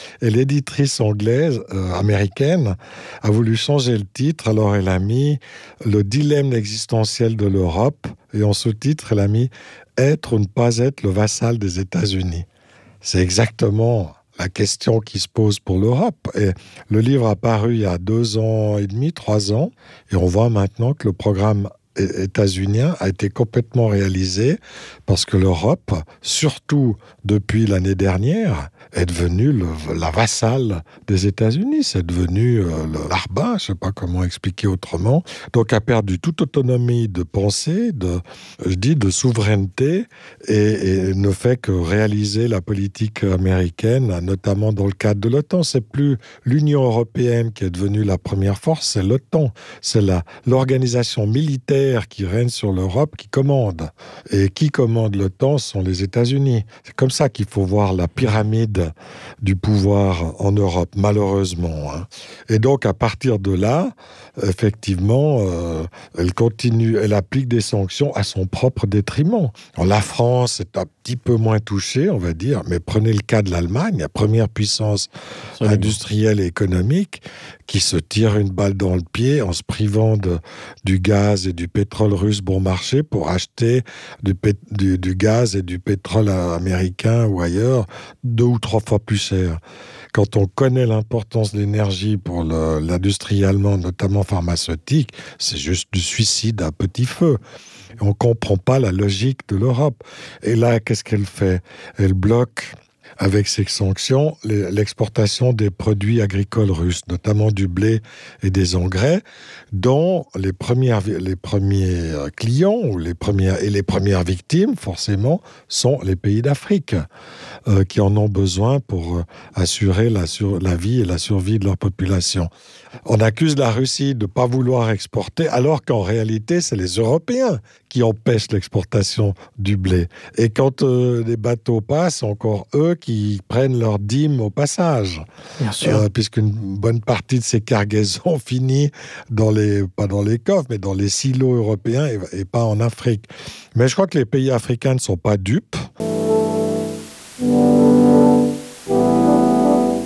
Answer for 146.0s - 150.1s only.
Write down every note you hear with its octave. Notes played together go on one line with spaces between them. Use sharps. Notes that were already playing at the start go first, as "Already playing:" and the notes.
Already playing: G2 E3 A3
A4
F#2 D3 G3 B3
A4
A4
A1 A2 E3 G3 B3 G4
D4
D4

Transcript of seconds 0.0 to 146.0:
Et l'éditrice anglaise, euh, américaine, a voulu changer le titre. Alors, elle a mis le dilemme existentiel de l'Europe, et en sous-titre, elle a mis Être ou ne pas être le vassal des États-Unis. C'est exactement la question qui se pose pour l'Europe. Et le livre a paru il y a deux ans et demi, trois ans, et on voit maintenant que le programme états-unien a été complètement réalisé parce que l'Europe, surtout depuis l'année dernière, est devenue la vassale des États-Unis. C'est devenu euh, je ne sais pas comment expliquer autrement. Donc a perdu toute autonomie de pensée, de, je dis, de souveraineté et, et ne fait que réaliser la politique américaine, notamment dans le cadre de l'OTAN. C'est plus l'Union européenne qui est devenue la première force, c'est l'OTAN. C'est l'organisation militaire qui règne sur l'Europe qui commande. Et qui commande le temps sont les États-Unis. C'est comme ça qu'il faut voir la pyramide du pouvoir en Europe, malheureusement. Hein. Et donc, à partir de là, effectivement, euh, elle continue, elle applique des sanctions à son propre détriment. la France est un petit peu moins touchée, on va dire, mais prenez le cas de l'Allemagne, la première puissance industrielle et économique, qui se tire une balle dans le pied en se privant de, du gaz et du pétrole russe bon marché pour acheter du, gaz et du pétrole américain ou ailleurs deux ou trois fois plus cher quand on connaît l'importance de l'énergie pour l'industrie allemande, notamment pharmaceutique, c'est juste du suicide à petit feu. On ne comprend pas la logique de l'Europe. Et là, qu'est-ce qu'elle fait? Elle bloque avec ces sanctions l'exportation des produits agricoles russes, notamment du blé et des engrais, dont les, premières, les premiers clients ou les premières, et les premières victimes, forcément, sont les pays d'Afrique, euh, qui en ont besoin pour euh, assurer la, sur, la vie et la survie de leur population. On accuse la Russie de ne pas vouloir exporter, alors qu'en réalité, c'est les Européens qui empêchent l'exportation du blé. Et quand euh, les bateaux passent, encore eux qui prennent leur dîme au passage. Bien sûr. Euh, Puisqu'une bonne partie de ces cargaisons finit dans les, pas dans les coffres, mais dans les silos européens et, pas en Afrique. Mais je crois que les pays africains ne sont pas dupes